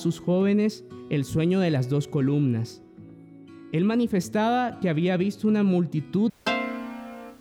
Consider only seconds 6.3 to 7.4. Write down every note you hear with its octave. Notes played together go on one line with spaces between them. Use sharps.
A#3 C4 D4 C5 E5 F5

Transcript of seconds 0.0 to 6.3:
sus jóvenes el sueño de las dos columnas. Él manifestaba que había visto una multitud